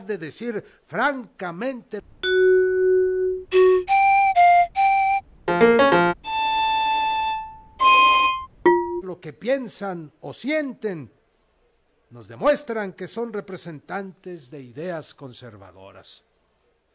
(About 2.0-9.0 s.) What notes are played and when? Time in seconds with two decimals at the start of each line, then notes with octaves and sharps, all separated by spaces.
2.23 F#4
3.52 F#4
3.89 G5
4.35 F5
4.76 G5
5.48 F3
5.61 A#3
5.79 C#4
5.92 F3
6.28 A5
7.81 C6 D#7
8.66 F4